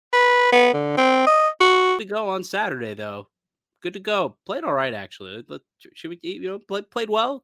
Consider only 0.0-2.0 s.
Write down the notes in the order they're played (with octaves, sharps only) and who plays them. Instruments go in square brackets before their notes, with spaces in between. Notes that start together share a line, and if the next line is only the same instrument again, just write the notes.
[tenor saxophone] B4
B3
D3
C4
D#5
F#4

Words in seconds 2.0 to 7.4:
to go on Saturday though. Good to go. Played all right actually. Should we you know play, played well?